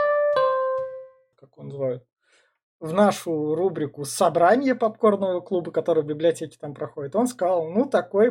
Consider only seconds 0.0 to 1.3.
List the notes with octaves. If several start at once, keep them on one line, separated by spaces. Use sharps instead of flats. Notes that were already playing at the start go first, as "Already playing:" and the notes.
Already playing: D5
C5